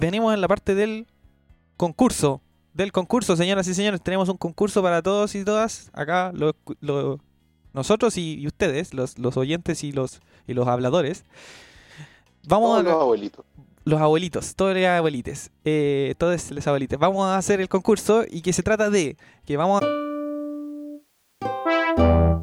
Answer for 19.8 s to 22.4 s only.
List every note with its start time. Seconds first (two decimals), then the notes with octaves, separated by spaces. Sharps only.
19.81 D4 D5
21.42 G4 C5
21.65 E4
21.97 E2 G3 D5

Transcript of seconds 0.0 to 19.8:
venimos en la parte del concurso. Del concurso, señoras y señores. Tenemos un concurso para todos y todas. Acá lo- lo- nosotros y, y ustedes, los, los oyentes y los, y los habladores. Vamos Todos a, los abuelitos. los abuelitos, todos los abuelites, eh, todos los abuelitos. Vamos a hacer el concurso y que se trata de que vamos